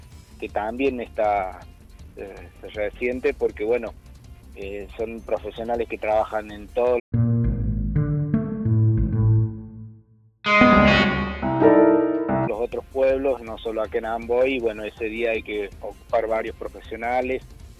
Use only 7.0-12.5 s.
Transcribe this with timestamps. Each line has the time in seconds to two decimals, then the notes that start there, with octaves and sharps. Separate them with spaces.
7.14 A#2
7.44 G#1
7.96 D3
8.34 A3
8.65 A2
8.97 G#1
9.12 A2
10.46 G#3
10.61 B3
10.73 C#2 G3
10.87 C#4 F#4
11.42 C2
11.60 D#4 E4 A4 A#4 D5
12.29 C2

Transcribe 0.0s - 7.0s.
que también está eh, reciente, porque bueno, eh, son profesionales que trabajan en todos